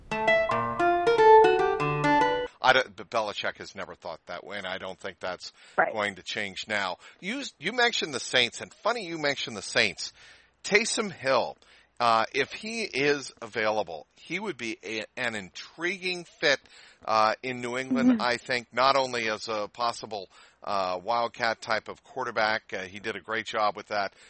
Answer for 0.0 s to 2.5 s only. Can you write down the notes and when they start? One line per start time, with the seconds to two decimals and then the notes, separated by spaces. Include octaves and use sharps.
0.11 A3
0.27 E5
0.51 A#2
0.79 F4
1.07 A#4
1.18 A4
1.44 F#4
1.59 G4
1.80 D3
2.04 D4
2.21 B4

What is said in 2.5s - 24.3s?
I don't, but Belichick has never thought that way and I don't think that's Right. going to change now. You, you mentioned the Saints and funny you mentioned the Saints. Taysom Hill, uh, if he is available, he would be a, an intriguing fit uh, in New England. I think not only as a possible uh, wildcat type of quarterback, uh, he did a great job with that